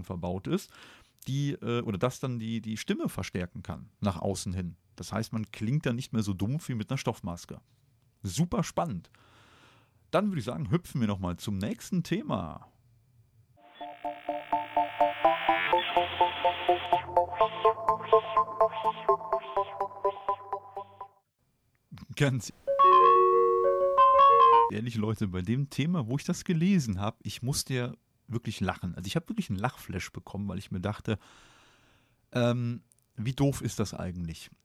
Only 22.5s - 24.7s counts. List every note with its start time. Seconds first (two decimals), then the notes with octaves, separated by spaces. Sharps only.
22.68 C#5
22.79 F#4 C#6
22.92 C6
23.00 A#4 C#6
23.15 F#4
23.32 A#4
23.48 F#4
23.64 C#5
23.81 C#5
23.97 C#5 C6
24.14 C#5 C#6
24.30 A#4
24.40 C6
24.46 A#4
24.52 A#5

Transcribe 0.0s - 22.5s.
verbaut ist, die äh, oder das dann die, die Stimme verstärken kann nach außen hin. Das heißt, man klingt dann nicht mehr so dumpf wie mit einer Stoffmaske. Super spannend. Dann würde ich sagen, hüpfen wir nochmal zum nächsten Thema. Ganz